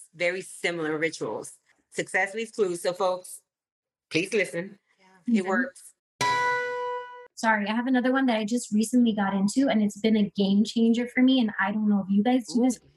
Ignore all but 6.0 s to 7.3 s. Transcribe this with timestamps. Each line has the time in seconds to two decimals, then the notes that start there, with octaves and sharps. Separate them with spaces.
6.21 B4